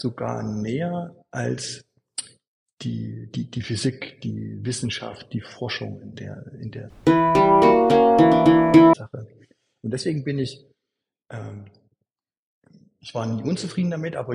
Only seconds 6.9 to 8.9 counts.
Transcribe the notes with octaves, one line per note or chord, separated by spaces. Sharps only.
E3 B4
G3
A#3 F#4
A#3 C#4
E3
D4
E3
E3 E4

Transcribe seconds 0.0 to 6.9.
sogar näher als die, die, die Physik, die Wissenschaft, die Forschung in der, in der